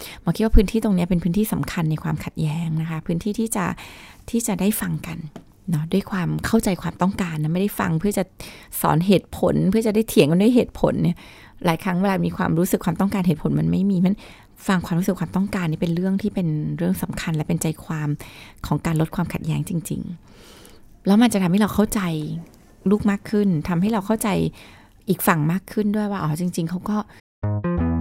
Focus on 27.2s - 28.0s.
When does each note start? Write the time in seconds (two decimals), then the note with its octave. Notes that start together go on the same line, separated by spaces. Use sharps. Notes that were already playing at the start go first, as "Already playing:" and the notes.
27.43 G#2
27.64 F3
27.77 E2 E3 B3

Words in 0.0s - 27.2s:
หมอคิดว่าพื้นที่ตรงนี้เป็นพื้นที่สำคัญในความขัดแย้งนะคะ พื้นที่ที่จะที่จะได้ฟังกันเนาะด้วยความเข้าใจความต้องการนะไม่ได้ฟังเพื่อจะสอนเหตุผล เพื่อจะได้เถียงกันด้วยเหตุผลเนี่ยหลายครั้งเวลามีความรู้สึกความต้องการเหตุผลมันไม่มีมันฟังความรู้สึกความต้องการนี่เป็นเรื่องที่เป็นเรื่องสำคัญและเป็นใจความของการลดความขัดแย้งจริงๆ แล้วมันจะทำให้เราเข้าใจลูกมากขึ้นทำให้เราเข้าใจอีกฝั่งมากขึ้นด้วยว่าอ๋อจริง ๆเขาก็